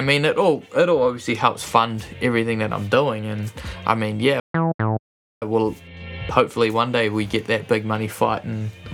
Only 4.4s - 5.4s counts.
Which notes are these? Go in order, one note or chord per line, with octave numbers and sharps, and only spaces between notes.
E3
A2